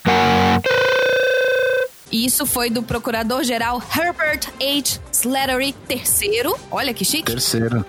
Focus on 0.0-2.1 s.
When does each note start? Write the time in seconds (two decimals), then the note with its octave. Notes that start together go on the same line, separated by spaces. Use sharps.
0.07 F#2 A#3 A#4 F#5 G#5
0.66 B4 C5